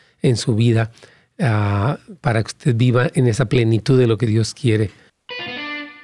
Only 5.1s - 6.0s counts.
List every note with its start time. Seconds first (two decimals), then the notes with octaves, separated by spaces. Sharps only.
5.30 B4
5.39 F4
5.48 B3
5.56 D4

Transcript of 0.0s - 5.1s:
en su vida ah, para que usted viva en esa plenitud de lo que Dios quiere,